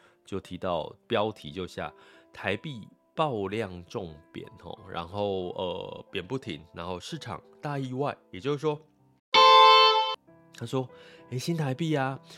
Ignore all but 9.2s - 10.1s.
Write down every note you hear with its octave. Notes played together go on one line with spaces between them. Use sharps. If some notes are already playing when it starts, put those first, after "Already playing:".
A4 C5